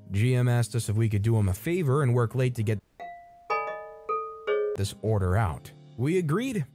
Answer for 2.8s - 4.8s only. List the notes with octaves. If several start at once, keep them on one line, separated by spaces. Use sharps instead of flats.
F5
A4 D5 D#5 G#5 B5
D#5
A4
G#4 C5 C#5 D#5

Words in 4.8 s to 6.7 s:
this order out. We agreed.